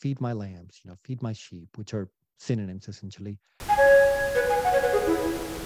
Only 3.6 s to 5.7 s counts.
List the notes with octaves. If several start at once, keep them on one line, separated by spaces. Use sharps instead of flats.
G#5
C#5
B4
G#5
F#5
C#5
B4
G#4
E4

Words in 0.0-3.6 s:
feed my lambs, you know, feed my sheep, which are synonyms essentially.